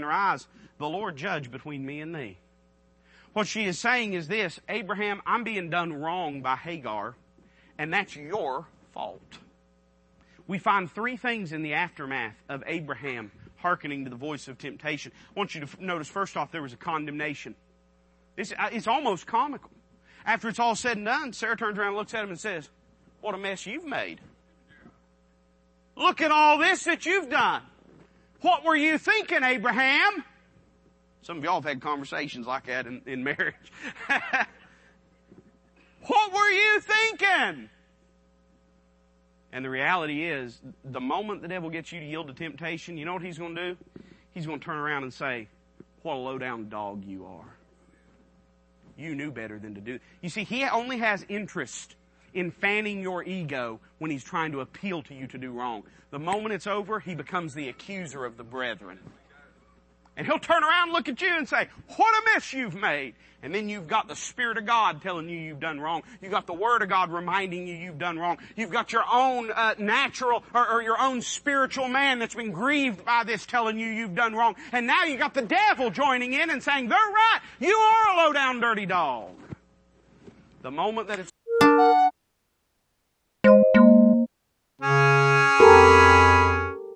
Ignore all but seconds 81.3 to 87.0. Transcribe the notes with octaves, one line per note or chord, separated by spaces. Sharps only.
A#4
D4
F#5
G#3 C5 D#5
G#3 A#3
C#3 C#4 G#4
F2 G4 A4 A#4 B5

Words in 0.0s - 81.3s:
her eyes. The Lord judge between me and thee. What she is saying is this, Abraham, I'm being done wrong by Hagar, and that's your fault. We find three things in the aftermath of Abraham hearkening to the voice of temptation. I want you to notice first off, there was a condemnation. It's, uh, it's almost comical. After it's all said and done, Sarah turns around and looks at him and says, what a mess you've made. Look at all this that you've done. What were you thinking, Abraham? Some of y'all have had conversations like that in, in marriage. what were you thinking? And the reality is, the moment the devil gets you to yield to temptation, you know what he's going to do? He's going to turn around and say, what a low down dog you are. You knew better than to do. You see, he only has interest in fanning your ego when he's trying to appeal to you to do wrong. The moment it's over, he becomes the accuser of the brethren. And he'll turn around and look at you and say, what a mess you've made. And then you've got the Spirit of God telling you you've done wrong. You've got the Word of God reminding you you've done wrong. You've got your own uh, natural or, or your own spiritual man that's been grieved by this telling you you've done wrong. And now you've got the devil joining in and saying, they're right. You are a low down dirty dog. The moment that it's